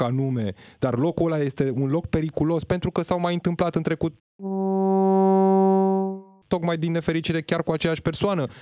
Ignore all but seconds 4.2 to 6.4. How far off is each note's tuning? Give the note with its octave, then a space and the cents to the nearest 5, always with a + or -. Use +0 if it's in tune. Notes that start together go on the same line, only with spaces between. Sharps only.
G3 -35